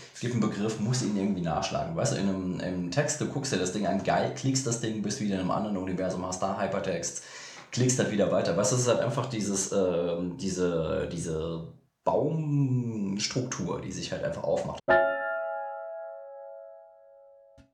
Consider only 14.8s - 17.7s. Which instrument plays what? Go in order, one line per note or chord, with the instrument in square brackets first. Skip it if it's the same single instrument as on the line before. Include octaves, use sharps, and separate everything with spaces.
[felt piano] C#5 E5 G#5 F6 A6